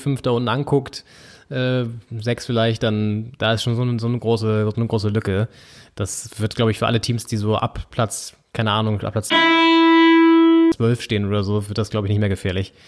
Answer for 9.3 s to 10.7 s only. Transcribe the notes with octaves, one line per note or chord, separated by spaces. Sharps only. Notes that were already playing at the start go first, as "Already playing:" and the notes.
E4